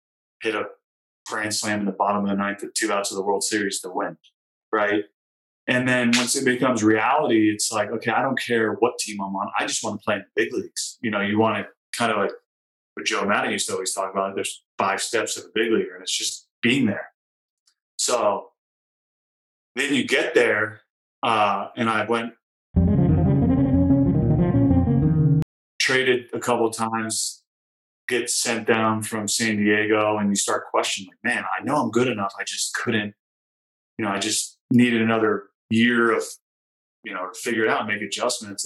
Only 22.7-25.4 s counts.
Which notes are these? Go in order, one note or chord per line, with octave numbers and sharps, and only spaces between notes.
F2 G3
G#3
C#3 F3
F2 D#3
F3
C#3 G3
F2 A#3
C4
C3 C#4
C4
F2 C#4
C3 C#4
C2 F3
D#3
A#2
D#3
C2 F3
A#2 C#4
F2 C4
C#3 A#3
F2 D#3
C#3